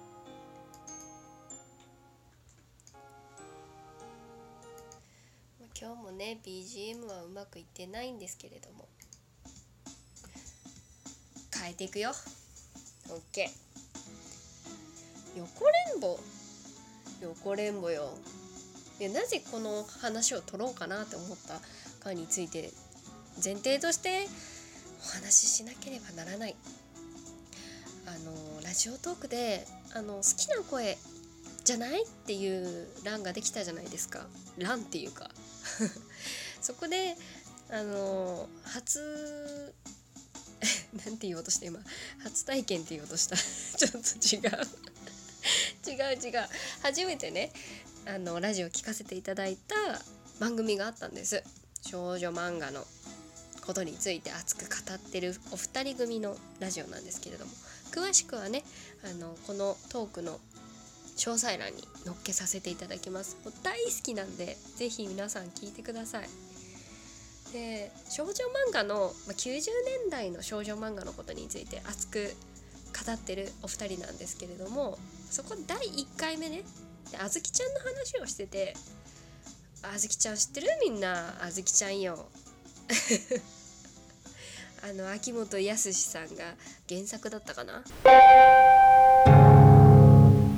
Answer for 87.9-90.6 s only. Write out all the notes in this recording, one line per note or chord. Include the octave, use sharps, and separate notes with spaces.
C5 G5
D#2 G#2 C#3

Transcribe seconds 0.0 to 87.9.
今日もね BGM はうまくいってないんですけれども。変えていくよ。OK 横連ぼ。横連ぼよ。でなぜこの話を取ろうかなって思ったかについて前提としてお話ししなければならない。あのラジオトークであの好きな声じゃないっていう欄ができたじゃないですか。欄っていうか。そこであの初なんて言おうとして今。初体験って言おうとした。ちょっと違う。違う違う。初めてねあのラジオ聞かせていただいた番組があったんです。少女漫画の。ことについて熱く語ってるお二人組のラジオなんですけれども。詳しくはねあのこのトークの詳細欄に載っけさせていただきます。もう大好きなんで是非皆さん聞いてください。で少女 漫画の、まあ、90 年代の少女漫画のことについて熱く語ってるお二人なんですけれども そこ第1回目ね であずきちゃんの話をしてて「あずきちゃん知ってる？みんなあずきちゃんよ」あの秋元康さんが原作だったかな？